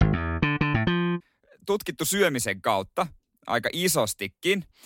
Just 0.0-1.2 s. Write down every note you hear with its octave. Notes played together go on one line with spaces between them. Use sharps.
G#1
E2
D3
D3
A2
F3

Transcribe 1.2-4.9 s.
tutkittu syömisen kautta aika isostikin,